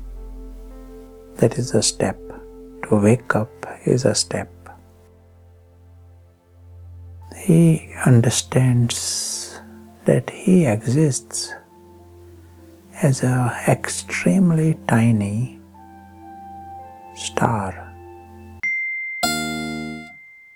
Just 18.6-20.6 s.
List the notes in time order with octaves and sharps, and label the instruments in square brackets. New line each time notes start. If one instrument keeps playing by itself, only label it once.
[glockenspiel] C7
[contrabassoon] D#2 [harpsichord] F5